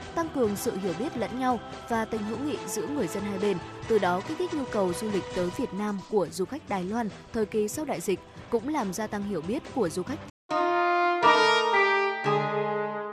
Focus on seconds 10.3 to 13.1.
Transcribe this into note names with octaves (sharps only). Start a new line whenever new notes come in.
D#4 F4
A3 D#4 A#4 B5 D6
G4 A#5 B6 D7
D3 G#3 G#4